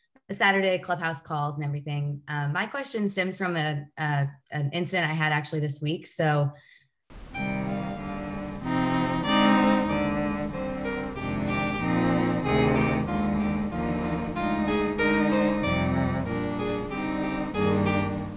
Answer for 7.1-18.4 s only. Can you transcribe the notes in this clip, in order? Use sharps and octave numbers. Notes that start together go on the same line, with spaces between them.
C3 D#3 G3 G5
F5
D#2 D3 G3
C3 F3 C4 D#4
D3 G#3 C4 D#4 D5
C5
D#2 D3 G#3 D5
D3 G3 C4 C5
A#4
F2 C3 D#3 G#3 D4 G4
G4
A#2 F3 C4 D#4
D2 C3 D#3 G#4
G4
D#2 D3 G#3 F4
G4
D#2 D3 F3 A#3 D#4 F4
F4
D2 D3 G#3 D#4 F4
G#4
D3 G#3 D#4 A#4
C5
F2 C3 G3 D5
A#2 G3 D4 A#4
G#4
D3 G3 C4 D#4 G4
G4
G2 D#3 G3 A#3 D4 G#4
G4